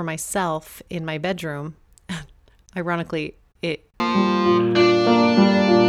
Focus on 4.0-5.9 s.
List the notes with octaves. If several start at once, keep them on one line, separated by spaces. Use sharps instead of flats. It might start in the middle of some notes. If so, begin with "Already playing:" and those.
Already playing: F3 A#3 F4
G3
A#2
D4 F4
A#3
G3
A#2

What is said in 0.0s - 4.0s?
myself in my bedroom. Ironically, it